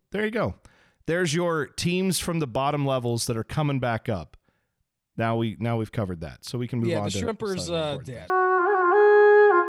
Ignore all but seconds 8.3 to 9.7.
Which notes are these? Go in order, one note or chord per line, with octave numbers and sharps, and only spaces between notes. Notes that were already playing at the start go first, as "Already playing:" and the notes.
Already playing: F#4
F4
G#4
F#4
F4
G#4
F4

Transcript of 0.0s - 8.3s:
there you go. There's your teams from the bottom levels that are coming back up. Now we now we've covered that, so we can move yeah, on. the shrimpers uh, dead.